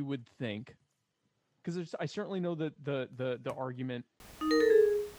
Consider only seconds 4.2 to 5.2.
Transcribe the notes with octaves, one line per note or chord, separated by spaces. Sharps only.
D#4
A#4
A4
G#4